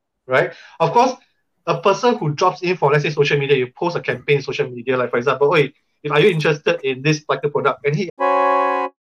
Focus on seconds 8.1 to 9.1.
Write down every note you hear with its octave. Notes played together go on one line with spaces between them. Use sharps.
C#4 F#4 C5 C#5 G#5 B5